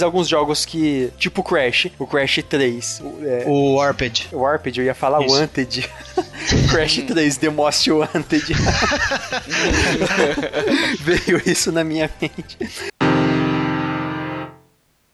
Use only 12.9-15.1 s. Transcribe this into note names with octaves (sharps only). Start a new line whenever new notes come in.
F2 C3 D#3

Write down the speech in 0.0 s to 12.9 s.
alguns jogos que. Tipo Crash, o Crash 3. O, é, o Warped. O Warped, eu ia falar Isso. Wanted. Crash 3, The Most Wanted. Veio isso na minha mente.